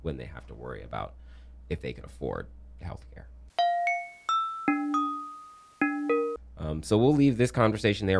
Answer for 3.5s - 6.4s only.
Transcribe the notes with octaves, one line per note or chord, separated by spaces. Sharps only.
F5
C#7
E6
D4
D#6
D4
A#4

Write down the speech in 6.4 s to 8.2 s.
Um, so we'll leave this conversation there.